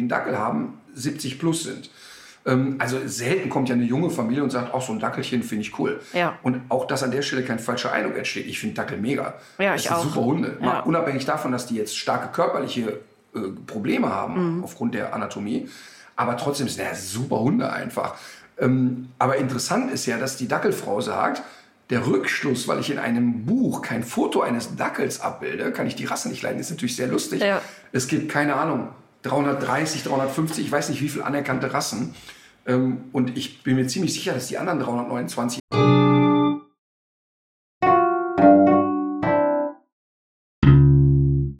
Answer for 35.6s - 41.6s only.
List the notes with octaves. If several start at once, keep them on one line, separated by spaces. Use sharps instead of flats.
C3 F#3 D4 G#4 D6
F4 F#4
G2 F5
F#4
C4 D4 E4
C#2